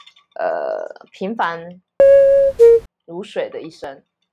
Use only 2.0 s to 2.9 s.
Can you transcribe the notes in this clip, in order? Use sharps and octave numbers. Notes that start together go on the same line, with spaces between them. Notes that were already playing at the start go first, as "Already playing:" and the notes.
Already playing: C#5
A#4